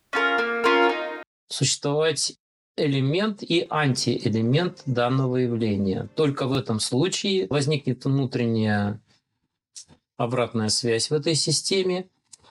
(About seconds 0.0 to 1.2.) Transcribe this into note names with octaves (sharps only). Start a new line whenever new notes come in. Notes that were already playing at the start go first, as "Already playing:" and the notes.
C#4 F4 A#4
A#3
C#4 F4 A#4
D#4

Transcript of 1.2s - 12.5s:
существовать элемент и антиэлемент данного явления. Только в этом случае возникнет внутренняя обратная связь в этой системе,